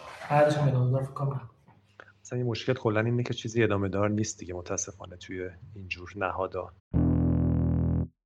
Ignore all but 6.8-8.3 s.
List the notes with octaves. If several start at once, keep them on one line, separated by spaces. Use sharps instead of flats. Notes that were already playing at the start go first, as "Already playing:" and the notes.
E1 E2 B2 D4